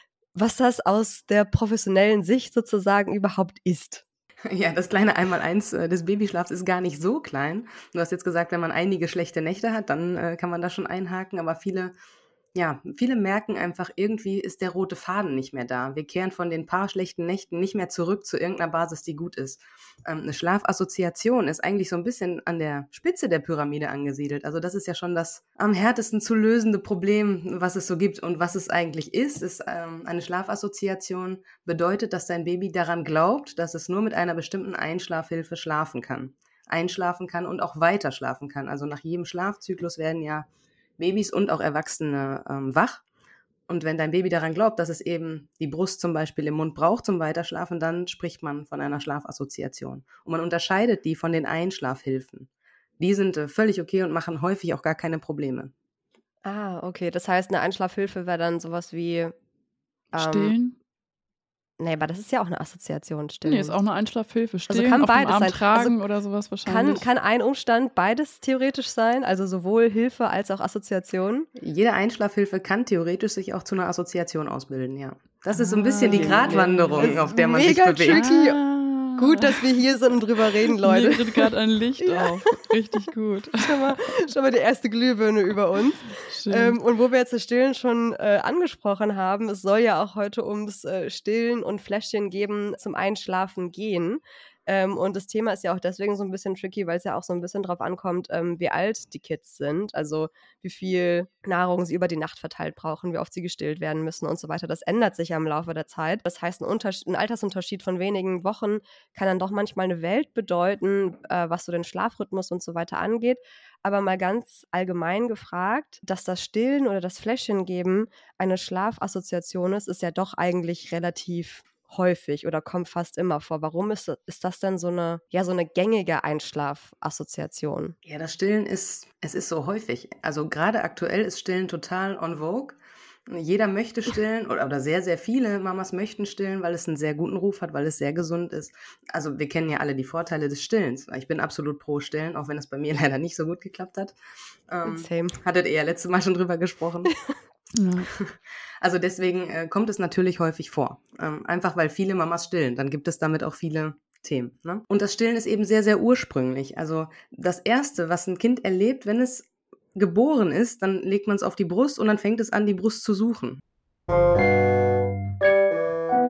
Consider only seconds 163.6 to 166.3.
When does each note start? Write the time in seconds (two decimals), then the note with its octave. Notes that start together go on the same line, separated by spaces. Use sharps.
164.08 G1 F3 C6
164.35 G2 B2 F5 C7
165.41 G3 D5 G#6 C#7
165.71 E3
166.09 B3 F#5